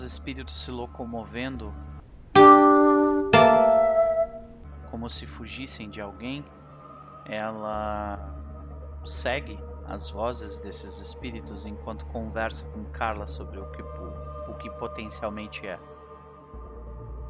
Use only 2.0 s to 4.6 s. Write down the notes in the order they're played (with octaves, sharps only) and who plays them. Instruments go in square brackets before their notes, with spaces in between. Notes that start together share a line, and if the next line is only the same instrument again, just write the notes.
[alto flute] D4 [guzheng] G4
[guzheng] A#3 A5 [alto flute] E5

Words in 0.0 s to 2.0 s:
espíritos se locomovendo